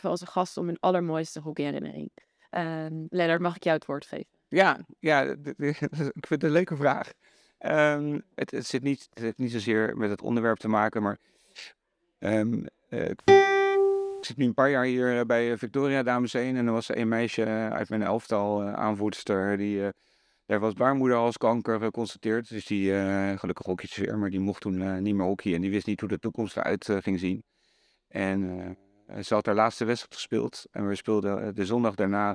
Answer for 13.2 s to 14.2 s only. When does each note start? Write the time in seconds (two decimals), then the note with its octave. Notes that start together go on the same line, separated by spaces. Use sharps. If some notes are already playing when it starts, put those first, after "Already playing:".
13.28 G4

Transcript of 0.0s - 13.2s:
we onze gast om hun allermooiste hockeyherinnering. Ehm Lennart, mag ik jou het woord geven? Ja, ja ik vind het een leuke vraag. Ehm, het, zit niet, het heeft niet zozeer met het onderwerp te maken, maar ehm, eh, ik